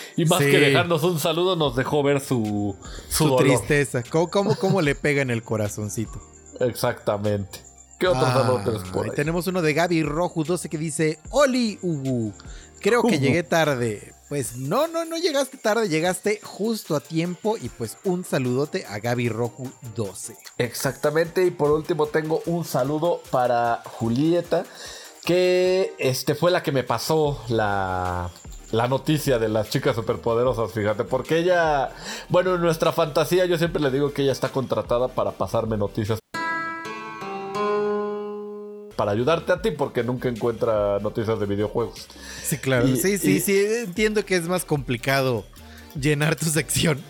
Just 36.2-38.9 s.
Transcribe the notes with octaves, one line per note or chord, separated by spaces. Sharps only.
E4
A3
G3
G#3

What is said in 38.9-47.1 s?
para ayudarte a ti, porque nunca encuentra noticias de videojuegos. Sí, claro. Y- sí, sí, y- sí. Entiendo que es más complicado llenar tu sección.